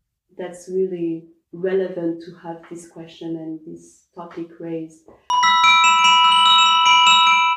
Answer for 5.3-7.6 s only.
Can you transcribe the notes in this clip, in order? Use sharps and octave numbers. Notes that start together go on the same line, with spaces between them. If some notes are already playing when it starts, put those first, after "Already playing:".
Already playing: B5
E6 B6
E6 D7
B5 E7
D7
B5 E7
E6
F#7
E6
E7
B5
B5 D7
E6 E7
E6 D7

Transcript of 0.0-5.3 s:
that's really relevant to have this question and this topic raised